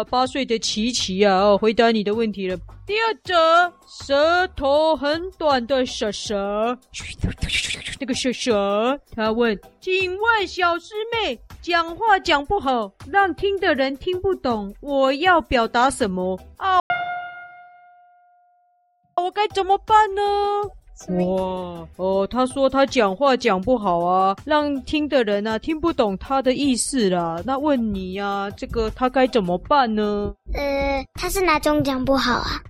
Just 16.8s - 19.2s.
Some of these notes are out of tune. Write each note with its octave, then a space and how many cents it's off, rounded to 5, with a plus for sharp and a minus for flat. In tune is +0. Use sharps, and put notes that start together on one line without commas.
F5 +30